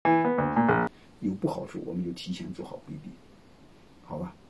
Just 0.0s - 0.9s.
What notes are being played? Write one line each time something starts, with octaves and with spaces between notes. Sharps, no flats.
E3
B3
D2
A#2
A#1